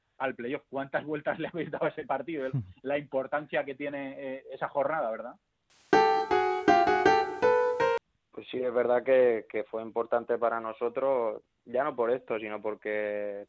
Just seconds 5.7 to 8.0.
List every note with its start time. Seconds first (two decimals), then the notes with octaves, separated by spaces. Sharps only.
5.93 G4 A4
6.31 F#4 G#4
6.68 F4 G4
6.87 F#4 G#4
7.05 G4 A4
7.42 A4 B4
7.80 A#4 C5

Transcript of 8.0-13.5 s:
Pues sí, es verdad que, fue importante para nosotros, ya no por esto, sino porque,